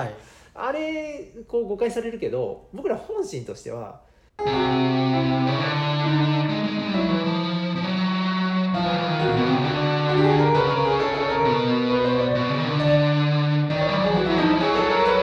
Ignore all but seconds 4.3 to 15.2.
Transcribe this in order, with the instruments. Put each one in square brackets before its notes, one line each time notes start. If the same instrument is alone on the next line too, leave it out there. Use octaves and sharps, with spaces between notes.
[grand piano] G#4
[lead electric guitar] C3
[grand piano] F#4
E4
[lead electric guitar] C#3
D3
[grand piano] D#4
[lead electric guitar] G#3
G#3
G#3
G3
[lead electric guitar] F#3 [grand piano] E4
[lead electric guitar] E3
F3
F3
F#3
[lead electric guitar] F3 [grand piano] F4
[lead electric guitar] E3
F3
E3
D#3
[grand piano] F#4
[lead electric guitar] A#2
B2
C3
C#3
[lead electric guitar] D3 [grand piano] F#4
[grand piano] F#4
G4
G#4
A#4
[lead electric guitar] C#3 [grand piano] B4
[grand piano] A#4
G#4
A4
A4
A#4
[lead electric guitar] B2
[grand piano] B4
C5
D5
[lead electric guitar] B2
C#3
D#3
D3
[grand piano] D5
[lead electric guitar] D#3 [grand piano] D5
[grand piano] C#5
[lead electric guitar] G3
[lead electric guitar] F#3 [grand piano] D5
[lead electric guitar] F3 [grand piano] G#4
[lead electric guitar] E3 [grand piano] F#4
[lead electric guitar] F#3 [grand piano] E4
[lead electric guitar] F3 [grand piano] D#4
[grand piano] E4
[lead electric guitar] F#3 [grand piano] G#4
[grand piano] A4
A#4
B4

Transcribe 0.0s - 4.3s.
はい。あれこう誤解されるけど僕ら本心としては